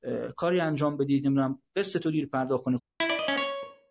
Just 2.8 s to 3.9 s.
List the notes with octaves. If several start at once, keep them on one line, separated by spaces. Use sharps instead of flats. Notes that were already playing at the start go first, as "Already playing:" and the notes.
E4
D5
D#5
C#4
C#5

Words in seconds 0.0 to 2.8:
کاری انجام بدید نمی‌دونم قسط تو دیر پرداخت کنید.